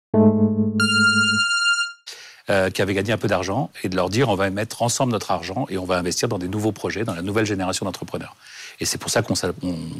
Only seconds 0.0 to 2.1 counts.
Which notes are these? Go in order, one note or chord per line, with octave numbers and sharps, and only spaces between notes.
G#2 G#3 A3
F6